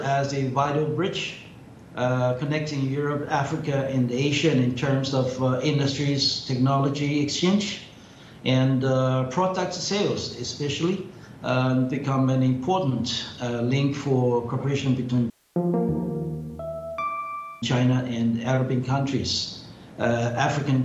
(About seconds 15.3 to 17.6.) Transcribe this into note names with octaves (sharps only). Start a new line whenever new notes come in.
F3
A#3
D#2
E5
D6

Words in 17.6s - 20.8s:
China and Arabic countries, uh, African